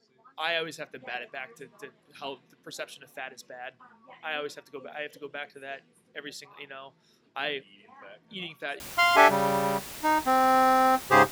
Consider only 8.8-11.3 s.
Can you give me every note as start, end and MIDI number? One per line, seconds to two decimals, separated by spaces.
8.98 9.16 77
8.98 9.16 84
8.98 9.16 89
9.16 9.28 62
9.16 9.28 67
9.16 9.28 69
9.16 9.28 76
9.16 9.28 80
9.29 9.77 49
9.29 9.77 55
10.03 10.18 63
10.26 10.95 60
11.11 11.23 44
11.11 11.23 49
11.11 11.23 67
11.11 11.23 68
11.11 11.23 72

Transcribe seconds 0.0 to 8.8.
I always have to bat it back to, to how the perception of fat is bad. I always have to go back. I have to go back to that every single. You know, I eating fat.